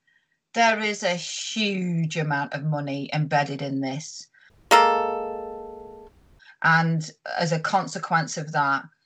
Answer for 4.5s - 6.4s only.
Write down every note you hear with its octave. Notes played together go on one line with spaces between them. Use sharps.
G#3 A#3 A4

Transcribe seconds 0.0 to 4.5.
there is a huge amount of money embedded in this.